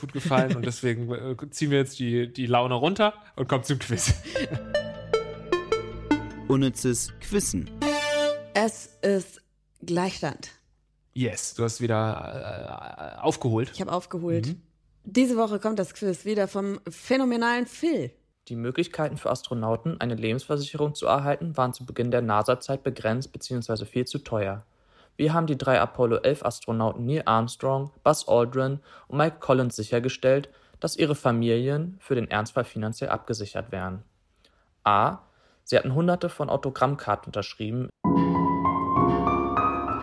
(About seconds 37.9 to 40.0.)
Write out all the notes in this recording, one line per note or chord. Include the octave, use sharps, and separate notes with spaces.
F2 C#3 E3 G#3 B5
B5
C6
C#2 C3 F3 G#3 C#6
D6
D#6
E6